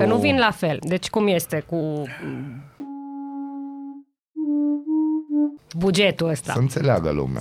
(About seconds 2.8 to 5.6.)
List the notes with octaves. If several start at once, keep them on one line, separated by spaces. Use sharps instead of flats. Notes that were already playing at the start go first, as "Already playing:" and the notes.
Already playing: C#4
D#4
D4
D#4
D4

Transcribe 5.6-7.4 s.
bugetul ăsta? Să înțeleagă lumea.